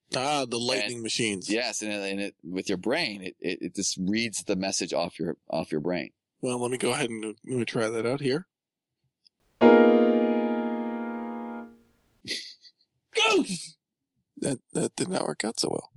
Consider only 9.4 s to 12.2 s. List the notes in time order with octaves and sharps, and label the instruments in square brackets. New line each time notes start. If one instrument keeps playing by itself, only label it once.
[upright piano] A#3 B3 D#4 F4 G#4 A#4